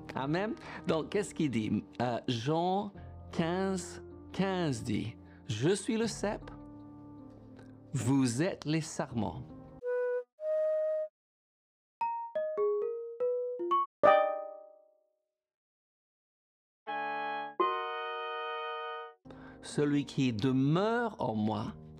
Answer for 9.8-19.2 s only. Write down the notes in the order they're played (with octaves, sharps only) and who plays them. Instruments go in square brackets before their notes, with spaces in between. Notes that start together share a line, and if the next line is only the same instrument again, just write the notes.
[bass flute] B4
D#5
[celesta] A#5
D#5
G#4
A#4
B4
F4
C#6
[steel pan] D5 D#5 G5
[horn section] D3 A3 G#5
[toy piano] F#4 [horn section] A#4 D#5 F#5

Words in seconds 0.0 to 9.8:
Amen. Donc, qu'est-ce qu'il dit? Euh, Jean 15, 15 dit, Je suis le cep, vous êtes les sarments.